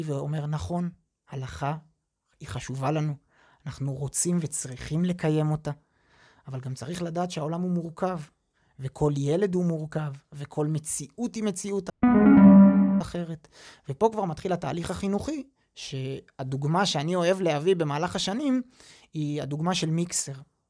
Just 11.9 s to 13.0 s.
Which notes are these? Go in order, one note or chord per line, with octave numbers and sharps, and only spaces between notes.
B3
G#3
C#4
G3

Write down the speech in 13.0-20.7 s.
אחרת. ופה כבר מתחיל התהליך החינוכי, שהדוגמה שאני אוהב להביא במהלך השנים, היא הדוגמה של מיקסר.